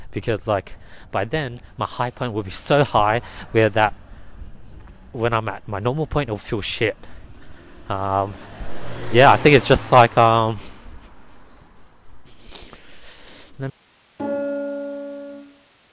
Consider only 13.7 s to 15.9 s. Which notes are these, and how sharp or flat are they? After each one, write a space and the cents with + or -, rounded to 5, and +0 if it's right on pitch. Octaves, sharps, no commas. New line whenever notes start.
A3 -15 C#4 +35